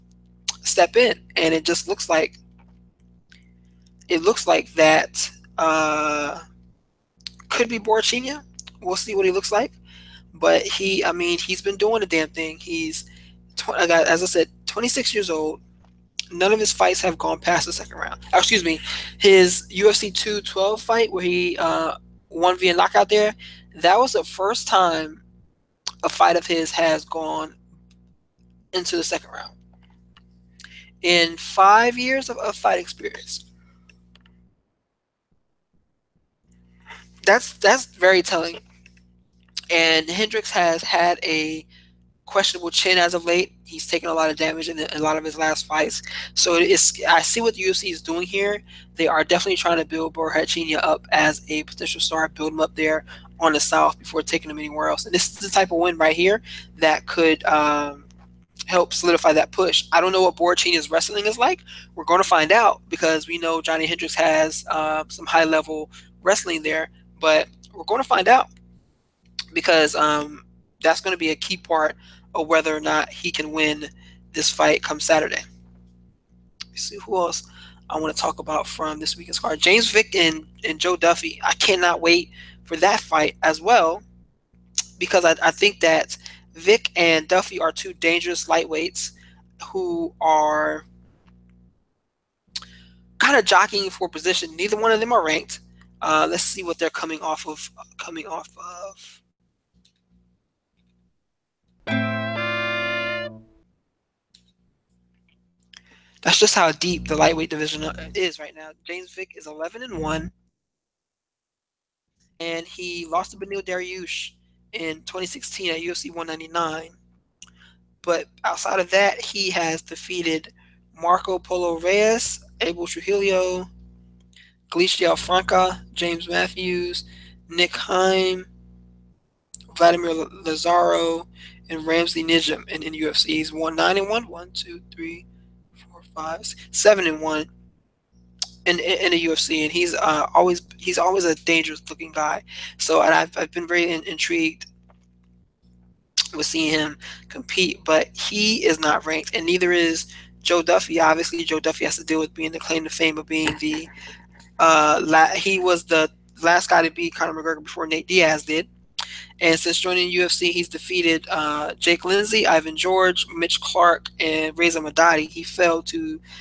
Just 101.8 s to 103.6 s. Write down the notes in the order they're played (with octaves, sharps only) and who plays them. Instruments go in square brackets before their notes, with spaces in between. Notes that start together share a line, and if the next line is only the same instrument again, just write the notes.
[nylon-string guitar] A2 [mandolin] C4 G5 [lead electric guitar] E5
[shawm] F4 [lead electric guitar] D5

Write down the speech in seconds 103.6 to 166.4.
That's just how deep the lightweight division uh, is right now. James Vick is 11 and one, and he lost to Beneil Dariush in 2016 at UFC 199. But outside of that, he has defeated Marco Polo Reyes, Abel Trujillo, Glaico França, James Matthews, Nick Hein, Vladimir Lazaro, and Ramsey Nijem And in UFC. He's won nine and one, one, two, three, four, five, seven and one in, in, in the UFC, and he's uh, always he's always a dangerous looking guy. So and I've I've been very in, intrigued with seeing him compete, but he is not ranked, and neither is Joe Duffy. Obviously, Joe Duffy has to deal with being the claim to fame of being the uh, la- he was the last guy to beat Conor McGregor before Nate Diaz did. And since joining UFC, he's defeated uh, Jake Lindsey, Ivan Jorge, Mitch Clarke, and Reza Madadi. He fell to